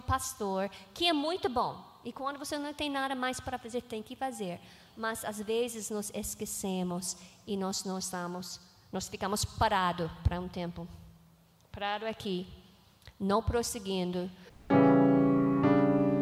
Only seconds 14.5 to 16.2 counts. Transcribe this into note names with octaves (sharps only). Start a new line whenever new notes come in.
C#3 E3 G3 C#4
C#3 G3 D4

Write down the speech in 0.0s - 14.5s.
pastor, que é muito bom. E quando você não tem nada mais para fazer, tem que fazer. Mas às vezes nos esquecemos e nós não estamos, nós ficamos parados para um tempo. Parado aqui, não prosseguindo,